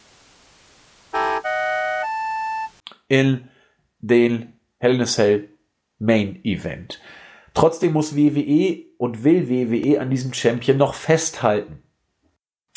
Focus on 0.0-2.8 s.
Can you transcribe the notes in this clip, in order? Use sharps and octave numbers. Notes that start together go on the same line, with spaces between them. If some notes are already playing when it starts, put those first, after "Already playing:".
E4 G4 A4 G5 G#5 A#5
D#5 F#5
A5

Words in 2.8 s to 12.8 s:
in den Hell in a Cell Main Event. Trotzdem muss WWE und will WWE an diesem Champion noch festhalten.